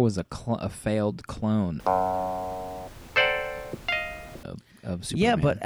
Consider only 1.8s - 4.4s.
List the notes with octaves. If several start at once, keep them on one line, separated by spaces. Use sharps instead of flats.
F#2
A4 C5 D5 F#5 G5 A#5
D#5 F5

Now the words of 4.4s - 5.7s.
of, of Superman. Yeah, but